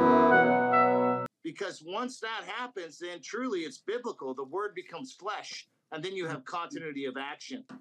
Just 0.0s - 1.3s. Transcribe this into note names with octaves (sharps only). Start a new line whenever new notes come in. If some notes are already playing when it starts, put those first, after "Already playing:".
Already playing: F#2 E3 B3 E4
B2 F#3 B3 F#5
E5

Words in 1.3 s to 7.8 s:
because once that happens, then truly it's biblical. The word becomes flesh, and then you have continuity of action.